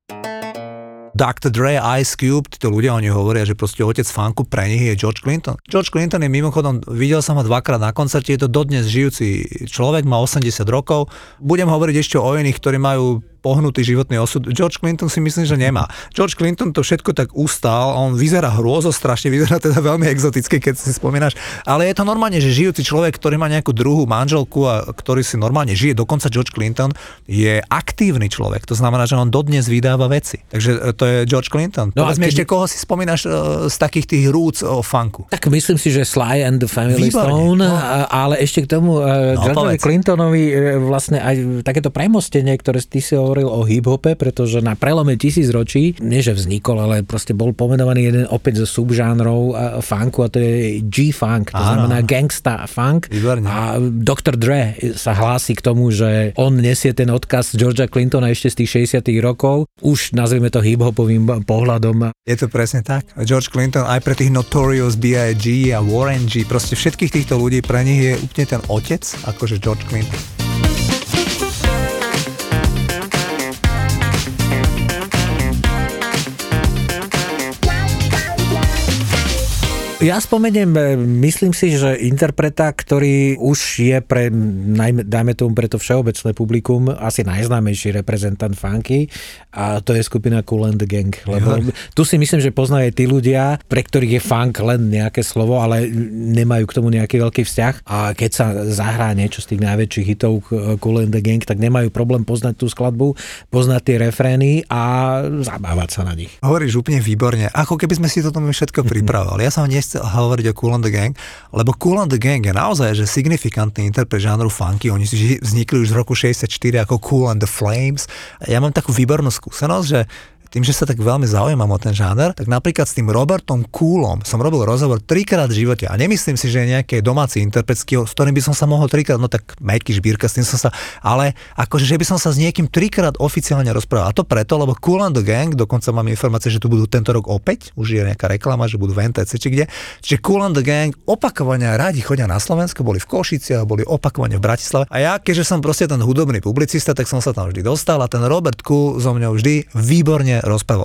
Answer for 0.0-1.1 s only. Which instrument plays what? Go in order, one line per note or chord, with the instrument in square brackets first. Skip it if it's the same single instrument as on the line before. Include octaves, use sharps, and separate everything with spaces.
[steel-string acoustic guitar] G#2
A3
A3
A#2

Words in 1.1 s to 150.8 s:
Dr. Dre, Ice Cube, títo ľudia oni hovoria, že proste otec funku pre nich je George Clinton. George Clinton je mimochodom, videl som ho dvakrát na koncerte, je to dodnes žijúci človek, má 80 rokov. Budem hovoriť ešte o iných, ktorí majú pohnutý životný osud. George Clinton si myslím, že nemá. George Clinton to všetko tak ustál, on vyzerá hrôzo strašne, vyzerá teda veľmi exoticky, keď si spomínaš, ale je to normálne, že žijúci človek, ktorý má nejakú druhú manželku a ktorý si normálne žije, dokonca George Clinton je aktívny človek, to znamená, že on dodnes vydáva veci. Takže e, to je George Clinton. No Povedz mi ešte, koho si spomínaš uh, z takých tých roots o funku. Tak myslím si, že Sly and the Family Výborne, Stone, no. ale ešte k tomu no, Georgeovi Clintonovi vlastne aj takéto premostenie, ktoré ty si hovoril o hip-hope, pretože na prelome tisíc ročí, nie že vznikol, ale proste bol pomenovaný jeden opäť zo subžánrov funku a to je G-funk, to Áno. znamená gangsta funk. Výborne. A Dr. Dre sa hlási k tomu, že on nesie ten odkaz Georgia Clintona ešte z tých 60 rokov, už nazvime to hip-hopovým pohľadom. Je to presne tak. George Clinton aj pre tých Notorious B.I.G. a Warren G, proste všetkých týchto ľudí, pre nich je úplne ten otec, akože George Clinton. Ja spomeniem, e, myslím si, že interpreta, ktorý už je pre, najmä, dajme tomu pre to všeobecné publikum, asi najznámejší reprezentant funky a to je skupina Cool and the Gang. Lebo jo. tu si myslím, že poznajú tí ľudia, pre ktorých je funk len nejaké slovo, ale nemajú k tomu nejaký veľký vzťah a keď sa zahrá niečo z tých najväčších hitov Cool and the Gang, tak nemajú problém poznať tú skladbu, poznať tie refrény a zabávať sa na nich. Hovoríš úplne výborne, ako keby sme si to tomu všetko pripravovali. Ja som dnes chcel hovoriť o Cool and the Gang, lebo Cool and the Gang je naozaj že signifikantný interpret žánru funky. Oni vznikli už z roku 64 ako Cool and the Flames. Ja mám takú výbornú skúsenosť, že tým, že sa tak veľmi zaujímam o ten žáner, tak napríklad s tým Robertom Coolom som robil rozhovor trikrát v živote a nemyslím si, že je nejaký domáci interpretský, s ktorým by som sa mohol trikrát, no tak Majky Žbírka, s tým som sa, ale akože, že by som sa s niekým trikrát oficiálne rozprával. A to preto, lebo Cool and the Gang, dokonca mám informácie, že tu budú tento rok opäť, už je nejaká reklama, že budú v NTC či kde. Čiže Cool and the Gang opakovane rádi chodia na Slovensko, boli v Košiciach, boli opakovane v Bratislave. A ja, keďže som proste ten hudobný publicista, tak som sa tam vždy dostal a ten Robert Cool zo mňou vždy výborne rozprával.